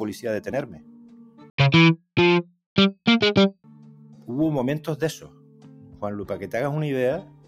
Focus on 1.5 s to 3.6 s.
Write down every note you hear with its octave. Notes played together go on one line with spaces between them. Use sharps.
C#3
E3
F3
G3
A#3
G#3
G3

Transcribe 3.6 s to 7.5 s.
Hubo momentos de eso. Juan Lupa, que te hagas una idea,